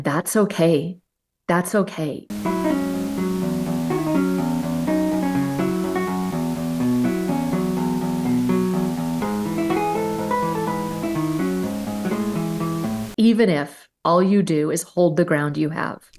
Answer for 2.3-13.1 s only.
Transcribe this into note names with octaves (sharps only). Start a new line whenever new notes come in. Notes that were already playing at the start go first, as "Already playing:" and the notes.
Already playing: G#2
F#3 E4
D#4
G#2 C#4
G#2
F#3
E2
E2
D#3 F#4
E4
D#4
F#3 C#4
E2
E2
F#2 D#4
F#2
C#4
C#3
F#3 E4
F#2
F#4
F#2
E2
E2
B2
F#3 E4
E2 C#4
E2 F#3
E2
E2
B2
F#3
E2
E2
G#2 G#3
E3
E4
E3 F#4
G#4
G#2 A4
G#2
B4
E3
A4
G#2 B4
G#2
E4
D#3
F#3 C#4
G#2
G#2
F#3
A2 G#3
E3
E3
A2